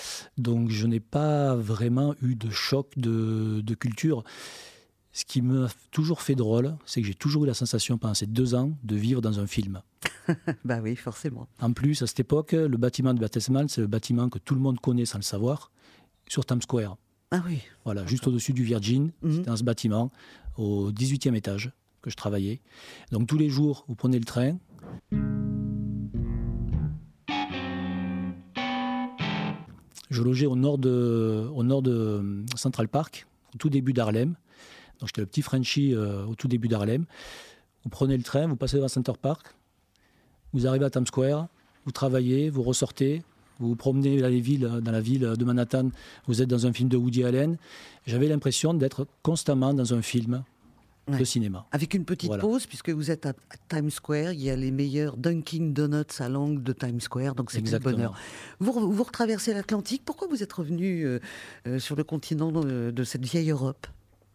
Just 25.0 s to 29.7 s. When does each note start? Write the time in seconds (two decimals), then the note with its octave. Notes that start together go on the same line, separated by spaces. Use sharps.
25.12 A1 C#3 G#3
26.14 F#1 B1 A#2
26.72 D#1 D2 D#3 A3
27.29 D4 F#5 G#5
27.50 F#2 F#3 C4
28.57 B3 B4 C#5 G5
29.20 D3 E3 G#3 G4 A4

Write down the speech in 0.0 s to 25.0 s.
Donc, je n'ai pas vraiment eu de choc de, culture. Ce qui m'a toujours fait drôle, c'est que j'ai toujours eu la sensation pendant ces deux ans de vivre dans un film. bah oui, forcément. En plus, à cette époque, le bâtiment de Bertelsmann, c'est le bâtiment que tout le monde connaît sans le savoir, sur Times Square. Ah oui. Voilà, juste au-dessus du Virgin, Mhm. c'était dans ce bâtiment, au 18e étage que je travaillais. Donc tous les jours, vous prenez le train,